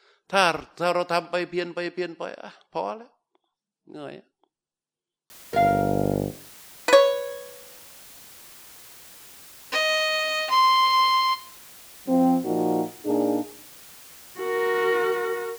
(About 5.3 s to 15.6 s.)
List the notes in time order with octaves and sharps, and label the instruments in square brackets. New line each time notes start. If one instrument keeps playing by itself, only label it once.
[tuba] G1 [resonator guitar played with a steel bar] A#4 F5
[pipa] B4 C#5
[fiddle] D#5
C6
[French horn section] F3 C4
A#2 F3 D#4 F#4
A#2 D4 D#4 G#4
[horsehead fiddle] F#4 A#4